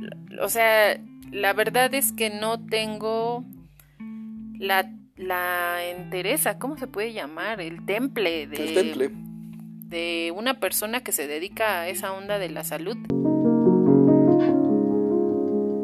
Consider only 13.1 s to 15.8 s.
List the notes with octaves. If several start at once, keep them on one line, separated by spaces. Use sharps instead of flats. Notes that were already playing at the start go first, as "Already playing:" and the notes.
Already playing: C#3 F#3 A#3
D#4
A#3
F#3
C#3
D#4
F4
C#4
G#3
G#4
F4
C#4
G#3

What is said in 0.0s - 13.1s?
o sea, la verdad es que no tengo la, la entereza, ¿cómo se puede llamar? El temple de, El temple. de una persona que se dedica a esa onda de la salud.